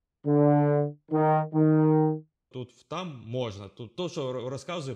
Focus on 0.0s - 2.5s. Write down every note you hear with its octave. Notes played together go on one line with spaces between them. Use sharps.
D3
D#3
D#3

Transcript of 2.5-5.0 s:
тут там можна. Тут то, що розказує